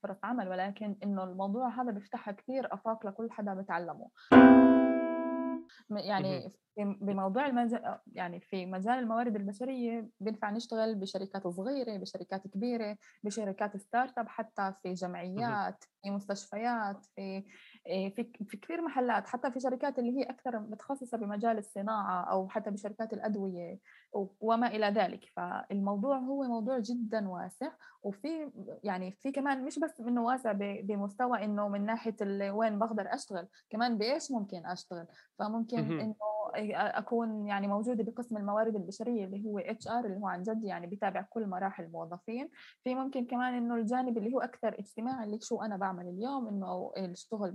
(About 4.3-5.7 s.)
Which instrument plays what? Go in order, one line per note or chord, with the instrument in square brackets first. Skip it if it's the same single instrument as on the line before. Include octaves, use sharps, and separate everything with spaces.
[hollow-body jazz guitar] B3 C4 E4 G4 B4 F5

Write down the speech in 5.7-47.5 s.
يعني بموضوع المجال يعني في مجال الموارد البشرية بينفع نشتغل بشركات صغيرة بشركات كبيرة بشركات startup حتى في جمعيات في مستشفيات في في في كثير محلات حتى في شركات اللي هي أكثر متخصصة بمجال الصناعة أو حتى بشركات الأدوية وما إلى ذلك. فالموضوع هو موضوع جدا واسع وفي يعني في كمان مش بس إنه واسع بمستوى إنه من ناحية وين بقدر أشتغل كمان بإيش ممكن أشتغل؟ فممكن إنه أكون يعني موجودة بقسم الموارد البشرية اللي هو HR اللي هو عن جد يعني بتابع كل مراحل الموظفين. في ممكن كمان إنه الجانب اللي هو أكثر اجتماعي اللي شو أنا بعمل اليوم إنه الشغل